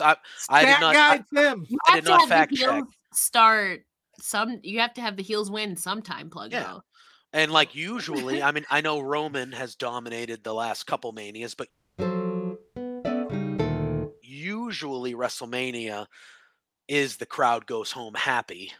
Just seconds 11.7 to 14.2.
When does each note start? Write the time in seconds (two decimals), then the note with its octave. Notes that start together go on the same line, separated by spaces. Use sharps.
11.99 F3 F#3 F4 A4 C5
12.76 B3
13.05 B3 C#4 A4 D5 E5
13.29 C#3 G3 D#4
13.58 D2 A#2 D#3 A4 E5